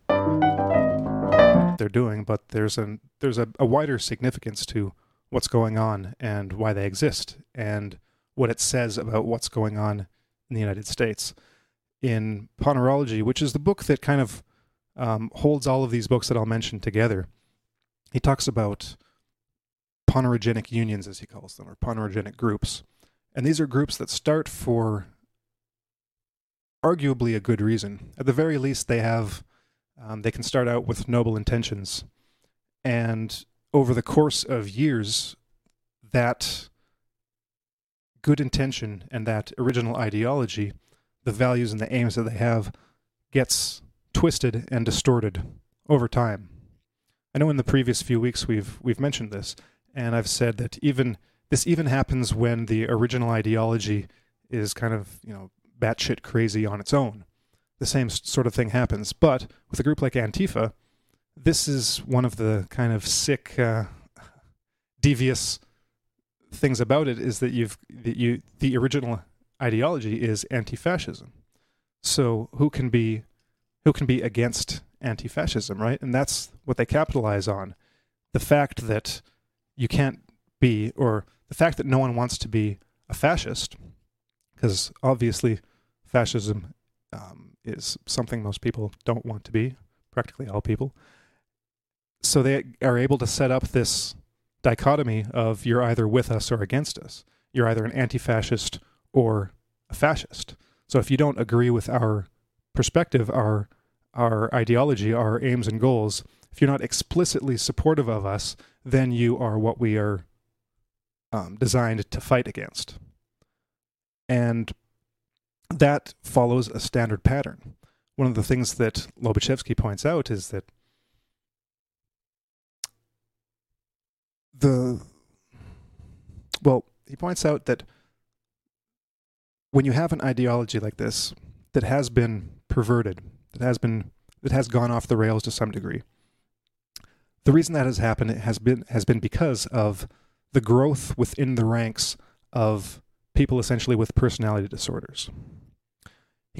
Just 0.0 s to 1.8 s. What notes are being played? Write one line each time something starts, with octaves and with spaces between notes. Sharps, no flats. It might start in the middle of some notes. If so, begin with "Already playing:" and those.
G2 D5
D#3
G2 F#5
G2 G5
E5
G#1 D#5
G#1
G#1
G2
D#5
A#1 D5
F3